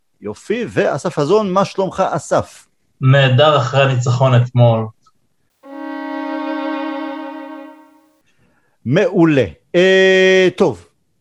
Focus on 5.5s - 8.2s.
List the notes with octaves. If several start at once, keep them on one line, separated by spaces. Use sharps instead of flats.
C#4 D#4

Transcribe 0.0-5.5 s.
יופי, ואסף חזון, מה שלומך אסף? נהדר אחרי הניצחון אתמול.